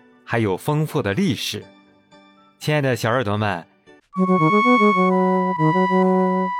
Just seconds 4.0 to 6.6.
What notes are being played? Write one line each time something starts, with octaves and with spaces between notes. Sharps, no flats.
F#3 C#6
F#3
D#3
G#3
B3
G#3
F#3
B5
D#3 B5
F#3
F#3
B5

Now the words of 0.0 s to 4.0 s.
还有丰富的历史。亲爱的小耳朵们，